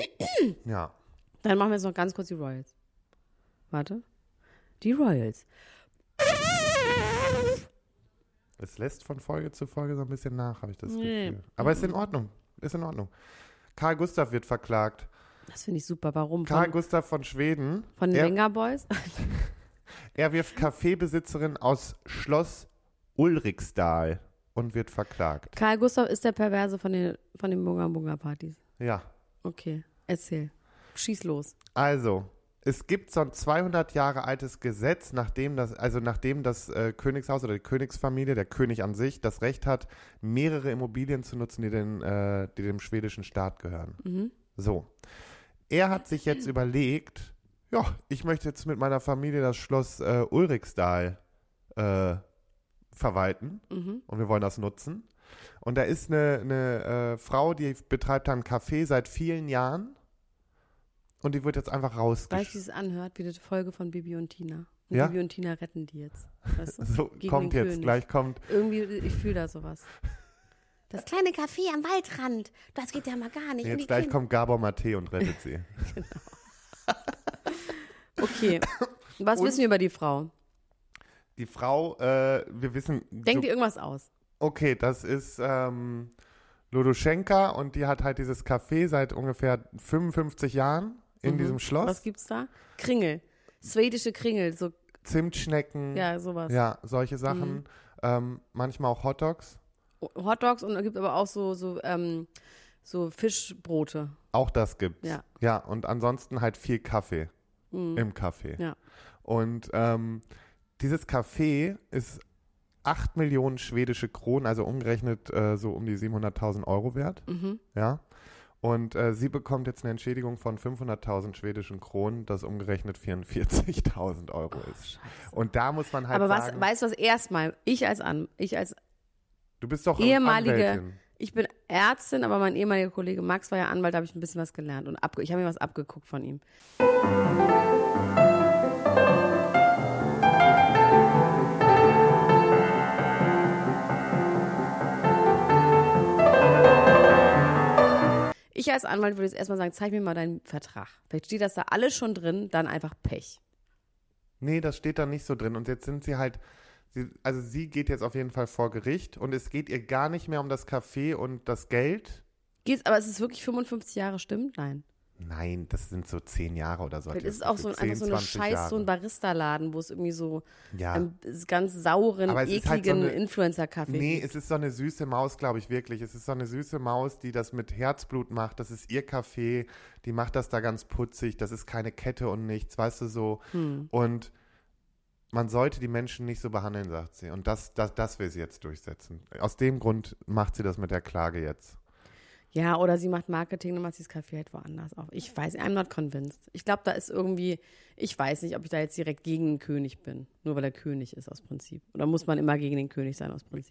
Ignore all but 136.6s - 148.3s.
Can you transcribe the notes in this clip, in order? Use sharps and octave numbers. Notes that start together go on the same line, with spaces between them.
C4 B4
G2
F3
G4
E4 A4
C4
G2
F3 E5
E4
C4
G2 D5
C5
F3 D5
E4
C3 F5
E1
D2
E3 G5
G5
F5
C3
G5
E1
A4
D2 G4
E3
C3
E1 A4
G4
A4
D2
E3
F3 A4
C2
C3
C2
F3
C2
C3
C2
F3
C2
C3
C2
F3 A4
E2 G4
D3 A4
E2 A4
F3
E2 E5
D5
C5
D3 B4
B4
E2 C5
F3 C5
D5
C5
E2
D3
E2
B3 D5
B1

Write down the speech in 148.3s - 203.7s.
Ich als Anwalt würde jetzt erstmal sagen, zeig mir mal deinen Vertrag. Vielleicht steht das da alles schon drin, dann einfach Pech. Nee, das steht da nicht so drin. Und jetzt sind sie halt, sie, also sie geht jetzt auf jeden Fall vor Gericht und es geht ihr gar nicht mehr um das Café und das Geld. Geht's, aber es ist wirklich 55 Jahre, stimmt? Nein. Nein, das sind so zehn Jahre oder so. Hat ist es auch so, ein- 10, einfach so eine 20 Scheiß, so ein Jahre. Barista-Laden, wo es irgendwie so Ja. einen ganz sauren, es ist halt so ekligen Influencer-Kaffee Nee, gibt. es ist so eine süße Maus, glaube ich, wirklich. Es ist so eine süße Maus, die das mit Herzblut macht. Das ist ihr Kaffee. Die macht das da ganz putzig. Das ist keine Kette und nichts, weißt du so. Hm. Und man sollte die Menschen nicht so behandeln, sagt sie. Und das, das, das will sie jetzt durchsetzen. Aus dem Grund macht sie das mit der Klage jetzt. Ja, oder sie macht Marketing und macht sie das Kaffee halt woanders auf. Ich weiß, I'm not convinced. Ich glaube, da ist irgendwie, ich weiß nicht, ob ich da jetzt direkt gegen den König bin. Nur weil er König ist aus Prinzip. Oder muss man immer gegen den König sein aus Prinzip?